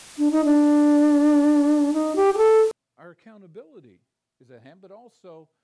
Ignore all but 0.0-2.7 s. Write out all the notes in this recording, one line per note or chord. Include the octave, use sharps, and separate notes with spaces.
D4
D#4
D4
D#4
G4
G4
A4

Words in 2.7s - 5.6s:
our accountability is at hand, but also